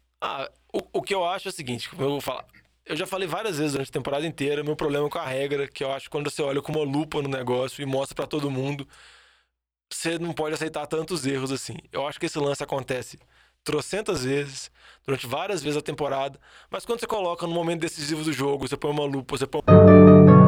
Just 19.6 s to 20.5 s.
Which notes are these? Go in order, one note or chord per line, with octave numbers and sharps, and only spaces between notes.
G2 D3 F#3 A3 D#5
D5
D#5
B2 G3 B3 C#5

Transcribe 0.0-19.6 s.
Ah, o, o que eu acho é o seguinte, eu vou falar. Eu já falei várias vezes durante a temporada inteira, meu problema com a regra, que eu acho que quando você olha com uma lupa no negócio e mostra pra todo mundo, você não pode aceitar tantos erros assim. Eu acho que esse lance acontece trocentas vezes, durante várias vezes a temporada, mas quando você coloca no momento decisivo do jogo, você põe uma lupa, você põe